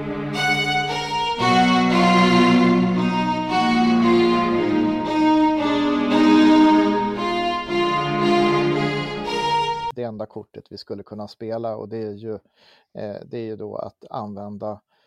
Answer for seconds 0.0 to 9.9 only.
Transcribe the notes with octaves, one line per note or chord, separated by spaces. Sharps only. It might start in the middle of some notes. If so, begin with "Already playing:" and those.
Already playing: D3 G#3
F#5
A#4
B2 F#3 F#4
F4
D#4
A#2 F3 G#3 F#4
F4
D#4
D#4
B2 G#3 D4
D#4
F4
D3 F3 G#3 F4
F4
G#4
A#4